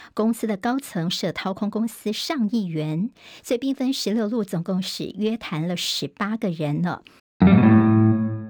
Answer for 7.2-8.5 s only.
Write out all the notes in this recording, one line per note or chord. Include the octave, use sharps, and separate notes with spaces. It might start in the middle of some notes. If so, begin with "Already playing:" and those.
F#2
G3
G#2
B2
A2